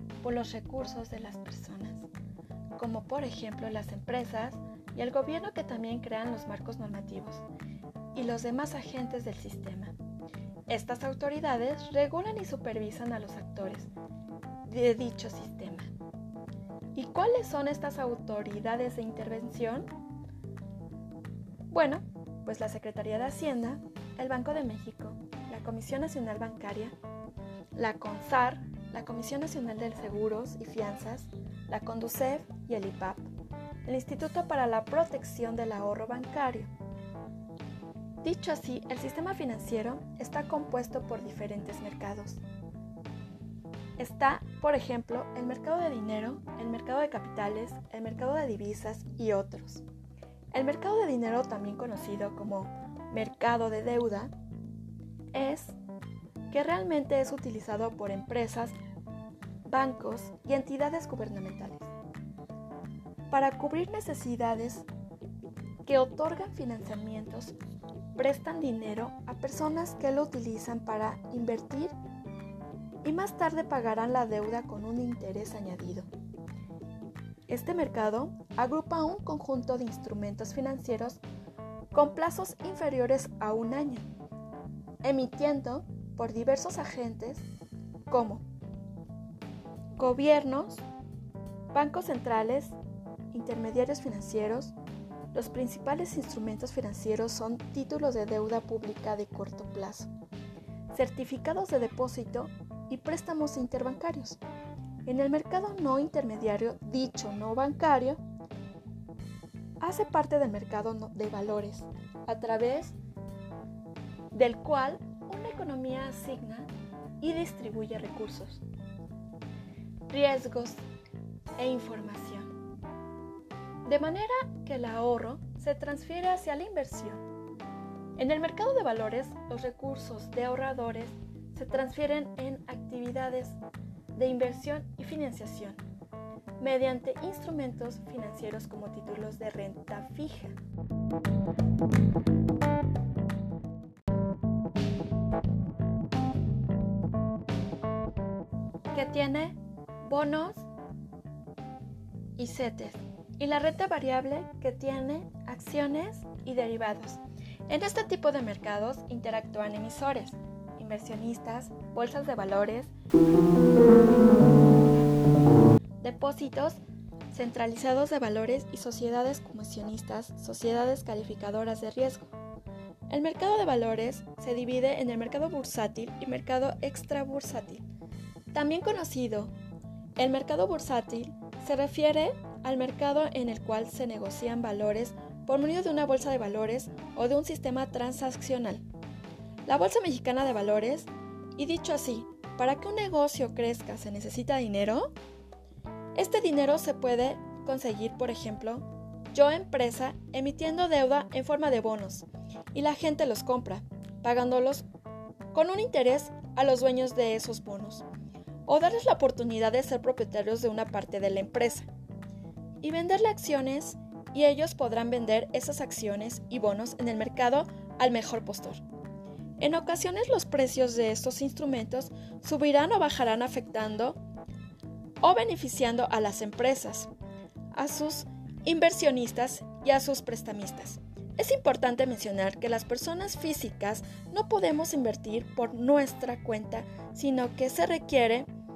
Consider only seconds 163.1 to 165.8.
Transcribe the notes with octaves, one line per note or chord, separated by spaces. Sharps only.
E3
F3
B3
A#3
A3
A#3
B3
A3
G#3
D3
D3
D3
A#2
A2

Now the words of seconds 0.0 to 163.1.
por los recursos de las personas, como por ejemplo las empresas y el gobierno que también crean los marcos normativos, y los demás agentes del sistema. Estas autoridades regulan y supervisan a los actores de dicho sistema. ¿Y cuáles son estas autoridades de intervención? Bueno, pues la Secretaría de Hacienda, el Banco de México, la Comisión Nacional Bancaria, la CONSAR, la Comisión Nacional de Seguros y Fianzas, la CONDUCEF y el IPAP, el Instituto para la Protección del Ahorro Bancario, Dicho así, el sistema financiero está compuesto por diferentes mercados. Está, por ejemplo, el mercado de dinero, el mercado de capitales, el mercado de divisas y otros. El mercado de dinero, también conocido como mercado de deuda, es que realmente es utilizado por empresas, bancos y entidades gubernamentales para cubrir necesidades que otorgan financiamientos prestan dinero a personas que lo utilizan para invertir y más tarde pagarán la deuda con un interés añadido. Este mercado agrupa un conjunto de instrumentos financieros con plazos inferiores a un año, emitiendo por diversos agentes como gobiernos, bancos centrales, intermediarios financieros, los principales instrumentos financieros son títulos de deuda pública de corto plazo, certificados de depósito y préstamos interbancarios. En el mercado no intermediario, dicho no bancario, hace parte del mercado de valores, a través del cual una economía asigna y distribuye recursos, riesgos e información de manera que el ahorro se transfiere hacia la inversión. En el mercado de valores, los recursos de ahorradores se transfieren en actividades de inversión y financiación mediante instrumentos financieros como títulos de renta fija. que tiene bonos y CETES y la renta variable que tiene acciones y derivados. En este tipo de mercados interactúan emisores, inversionistas, bolsas de valores,